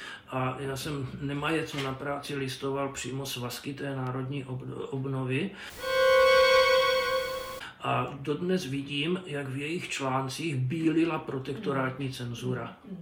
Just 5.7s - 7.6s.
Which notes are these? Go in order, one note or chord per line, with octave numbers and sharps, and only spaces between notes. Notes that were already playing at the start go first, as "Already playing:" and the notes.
B4 C5 C#6